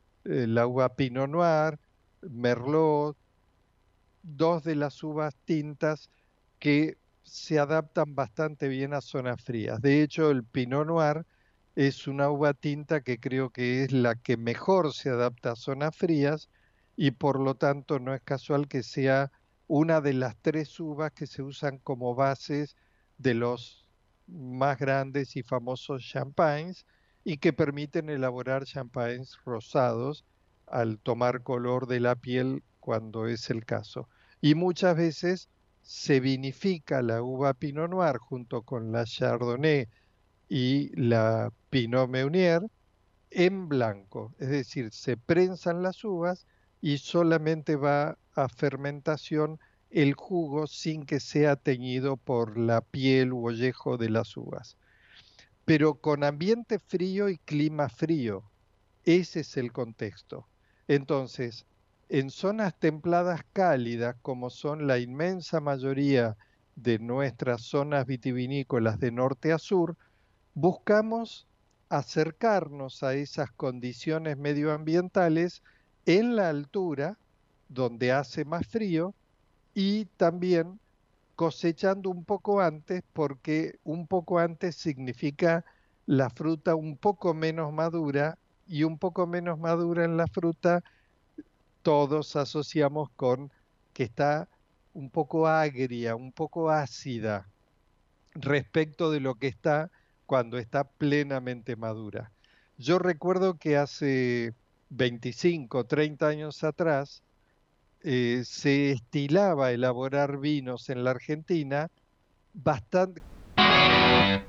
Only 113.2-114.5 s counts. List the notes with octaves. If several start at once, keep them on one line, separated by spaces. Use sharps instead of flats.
E2 G#3 F#4
G#4 C#5
G2 B4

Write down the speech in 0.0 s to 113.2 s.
eh, la uva Pinot Noir, Merlot, dos de las uvas tintas que se adaptan bastante bien a zonas frías. De hecho, el Pinot Noir es una uva tinta que creo que es la que mejor se adapta a zonas frías y por lo tanto no es casual que sea una de las tres uvas que se usan como bases de los más grandes y famosos champagnes y que permiten elaborar champagnes rosados al tomar color de la piel cuando es el caso. Y muchas veces se vinifica la uva Pinot Noir junto con la Chardonnay y la Pinot Meunier en blanco, es decir, se prensan las uvas y solamente va a fermentación el jugo sin que sea teñido por la piel u ollejo de las uvas. Pero con ambiente frío y clima frío, ese es el contexto. Entonces, en zonas templadas cálidas, como son la inmensa mayoría de nuestras zonas vitivinícolas de norte a sur, buscamos acercarnos a esas condiciones medioambientales en la altura, donde hace más frío, y también cosechando un poco antes, porque un poco antes significa la fruta un poco menos madura y un poco menos madura en la fruta, todos asociamos con que está un poco agria, un poco ácida respecto de lo que está cuando está plenamente madura. Yo recuerdo que hace 25, 30 años atrás eh, se estilaba elaborar vinos en la Argentina bastante,